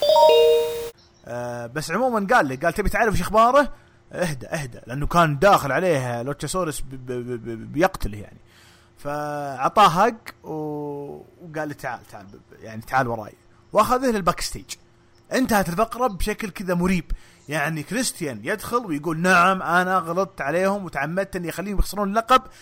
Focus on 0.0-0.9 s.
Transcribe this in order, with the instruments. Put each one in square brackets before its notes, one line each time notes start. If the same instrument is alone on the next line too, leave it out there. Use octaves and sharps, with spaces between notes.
[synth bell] D5
D#5
A#5
D#5
A#4